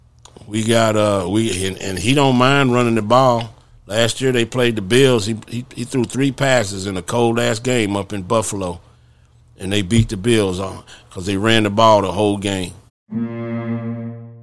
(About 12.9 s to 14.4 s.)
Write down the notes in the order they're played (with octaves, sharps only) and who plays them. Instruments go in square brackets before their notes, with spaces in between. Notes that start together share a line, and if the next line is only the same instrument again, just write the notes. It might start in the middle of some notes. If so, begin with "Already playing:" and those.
[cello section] A#2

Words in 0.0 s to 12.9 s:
We got uh we and, and, he don't mind running the ball. Last year they played the Bills. He he, he threw three passes in a cold ass game up in Buffalo, and they beat the Bills on because they ran the ball the whole game.